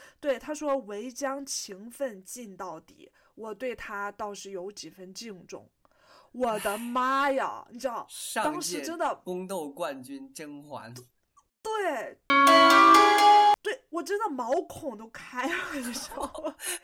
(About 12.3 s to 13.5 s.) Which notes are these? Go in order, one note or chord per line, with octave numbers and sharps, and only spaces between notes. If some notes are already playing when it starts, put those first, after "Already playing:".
Already playing: C#4
E4
G4
G#4
G#4